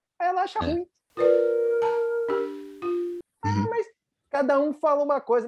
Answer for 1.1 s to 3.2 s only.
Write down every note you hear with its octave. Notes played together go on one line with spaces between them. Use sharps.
F4 A#4 B4 D5
A5 A#5
D4 G4
F4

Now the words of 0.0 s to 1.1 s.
Aí ela acha é. ruim.